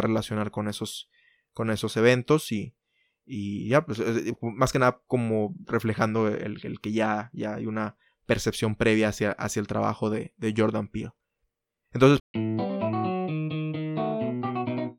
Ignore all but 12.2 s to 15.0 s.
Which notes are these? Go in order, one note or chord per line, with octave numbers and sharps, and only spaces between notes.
A2
G3 B3
C4
A2 E4
F#4
F#3
D#3
D#3
D#3
A3 F#4
B2
B2 G4
F#4
B2 D#4
D#4